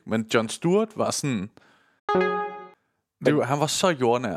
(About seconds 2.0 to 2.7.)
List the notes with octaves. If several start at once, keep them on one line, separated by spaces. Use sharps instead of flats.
G#4
F#3
G#4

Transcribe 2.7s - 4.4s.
det, var- han var så jordnær.